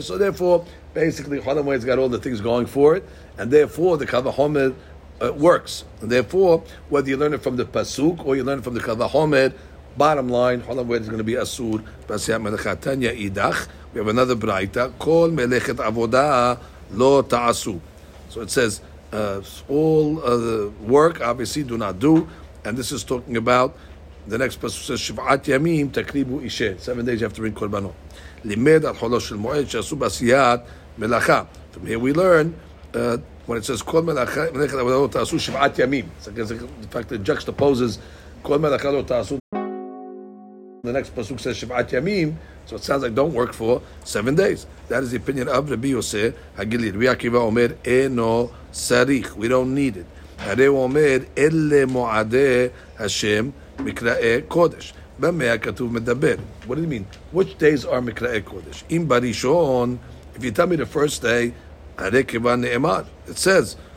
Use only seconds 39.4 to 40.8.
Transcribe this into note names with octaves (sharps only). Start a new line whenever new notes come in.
G#3 C4 F#4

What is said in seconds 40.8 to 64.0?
The next pasuk says shiv'at yamim. So it sounds like don't work for seven days. That is the opinion of Rabbi Yosef Hagilid. Rabbi Akiva Omer eno sarich. We don't need it. הרי הוא אומר, אלה מועדי השם מקראי קודש. במה הכתוב מדבר? What do you mean? Which days are מקראי קודש? אם בראשון, if you tell me the first day, הרי כיוון נאמר. It says,